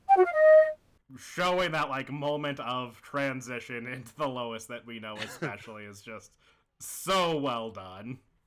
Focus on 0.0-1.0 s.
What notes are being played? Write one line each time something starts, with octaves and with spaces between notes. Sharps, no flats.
G5
F#4
F5
D#5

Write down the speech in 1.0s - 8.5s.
showing that like moment of transition into the Lois that we know, especially, is just so well done.